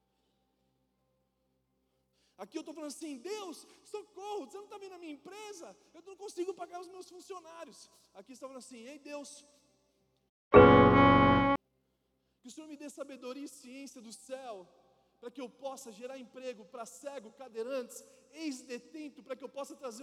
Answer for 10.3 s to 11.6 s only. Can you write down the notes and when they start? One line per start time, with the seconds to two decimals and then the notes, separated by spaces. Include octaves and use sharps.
10.54 F#1 A#2 B3 C#4 G#4 B4
10.93 C#4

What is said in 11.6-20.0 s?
que o Senhor me dê sabedoria e ciência do céu para que eu possa gerar emprego para cego, cadeirantes, ex-detento, para que eu possa trazer